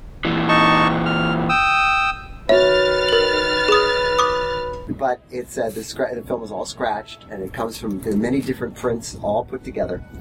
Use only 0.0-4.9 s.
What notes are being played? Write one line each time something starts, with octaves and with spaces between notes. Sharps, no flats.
A#2 E3
D#4 A5 C#6
F6
G5 D#6 E6
D#3 F#4 B4 C#5 E5 F6 A6
A#4 F#7
G#4 D#6
D6 D#6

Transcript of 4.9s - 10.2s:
but it's uh, the, scra- the film is all scratched, and it comes from many different prints all put together.